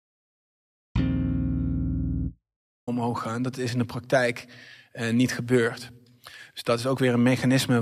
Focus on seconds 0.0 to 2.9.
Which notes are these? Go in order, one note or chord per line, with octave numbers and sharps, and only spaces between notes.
A#1 D#2 C4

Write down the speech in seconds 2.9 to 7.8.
omhoog gaan, dat is in de praktijk uh, niet gebeurd. Dus dat is ook weer een mechanisme